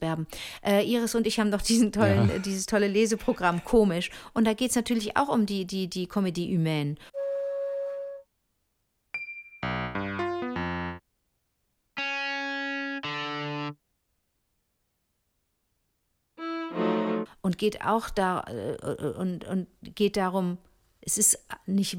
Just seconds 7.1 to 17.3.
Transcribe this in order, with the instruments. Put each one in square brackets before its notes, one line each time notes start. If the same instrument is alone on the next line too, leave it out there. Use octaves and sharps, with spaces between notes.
[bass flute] C#5
[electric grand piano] D7
B1
G2
F4
B3
F2
[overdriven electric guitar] C#4
D3
[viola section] E4
F3 F#3 A3 D#4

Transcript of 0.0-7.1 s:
Berben. Äh, Iris und ich haben doch diesen tollen, Ja. dieses tolle Leseprogramm komisch. Und da geht es natürlich auch um die die die Comédie humaine